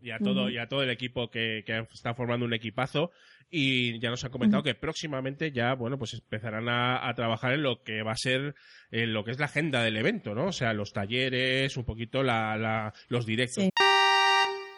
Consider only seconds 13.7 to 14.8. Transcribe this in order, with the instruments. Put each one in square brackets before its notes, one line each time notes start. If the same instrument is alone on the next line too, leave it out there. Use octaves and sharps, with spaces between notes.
[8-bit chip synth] G4 A#5